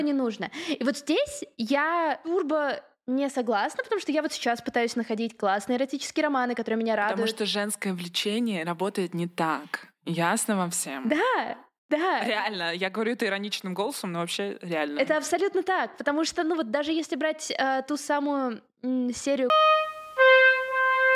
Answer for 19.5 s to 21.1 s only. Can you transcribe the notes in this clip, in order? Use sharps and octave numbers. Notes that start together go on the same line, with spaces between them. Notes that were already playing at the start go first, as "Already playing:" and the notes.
Already playing: D#5
C5
C5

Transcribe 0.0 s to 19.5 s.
не нужно. И вот здесь я турбо не согласна, потому что я вот сейчас пытаюсь находить классные эротические романы, которые меня Потому радуют. что женское влечение работает не так. Ясно вам всем? Да, да. Реально, я говорю это ироничным голосом, но вообще реально. Это абсолютно так, потому что, ну вот даже если брать э, ту самую м, серию,